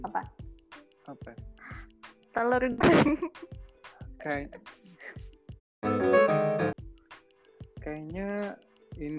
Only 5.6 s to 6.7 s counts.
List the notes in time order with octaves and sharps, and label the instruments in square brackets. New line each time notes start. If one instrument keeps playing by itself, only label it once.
[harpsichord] G#2 B3 A4
F#2 B3
[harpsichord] G#3 A3 [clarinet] C#5
[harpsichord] D3 D#3 G#3 [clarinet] D#5
[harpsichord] D2 G#2 F3